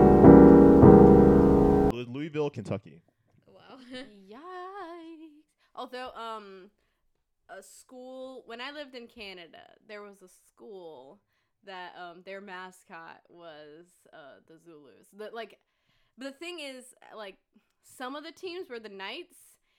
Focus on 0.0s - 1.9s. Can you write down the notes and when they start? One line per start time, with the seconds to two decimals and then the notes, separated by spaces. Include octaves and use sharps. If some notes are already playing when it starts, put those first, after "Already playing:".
Already playing: C#2 C#3 E3 G3 A#3 F#4
0.24 C#2 C#3 E3 G3 A#3
0.82 C#2 C#3 E3 G3 A#3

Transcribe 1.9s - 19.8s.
Louisville, Kentucky. wow Yikes. Although, um, a school, when I lived in Canada, there was a school that, um, their mascot was, uh, the Zulus. The, like, but the thing is, like, some of the teams were the Knights,